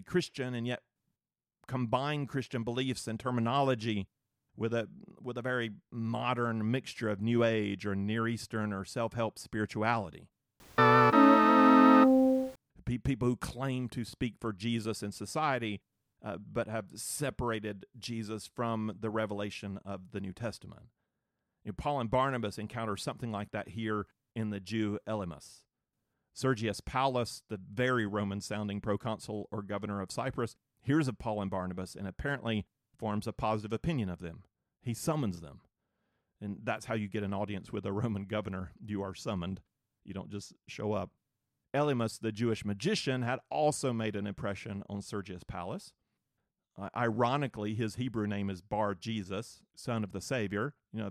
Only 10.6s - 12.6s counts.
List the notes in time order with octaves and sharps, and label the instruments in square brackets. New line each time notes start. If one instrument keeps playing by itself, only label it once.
[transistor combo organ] B2 A4 D5
[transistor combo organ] A3 D#4 [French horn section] C#4
[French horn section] C4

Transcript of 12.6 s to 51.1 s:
People who claim to speak for Jesus in society uh, but have separated Jesus from the revelation of the New Testament. You know, Paul and Barnabas encounter something like that here in the Jew Elymas. Sergius Paulus, the very Roman sounding proconsul or governor of Cyprus, hears of Paul and Barnabas and apparently forms a positive opinion of them. He summons them. And that's how you get an audience with a Roman governor. You are summoned. You don't just show up. Elymas, the Jewish magician, had also made an impression on Sergius Paulus. Uh, ironically, his Hebrew name is Bar Jesus, son of the Savior, you know, a